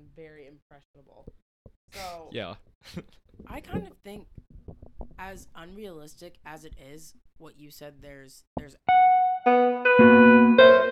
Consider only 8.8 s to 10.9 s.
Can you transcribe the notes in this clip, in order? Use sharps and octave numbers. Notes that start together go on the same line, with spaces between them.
F#5
B3
B4
A#3 B3 F#4
A#4 C5 C#5 E5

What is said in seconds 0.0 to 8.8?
and very impressionable so Yeah. I kind of think as unrealistic as it is what you said there's there's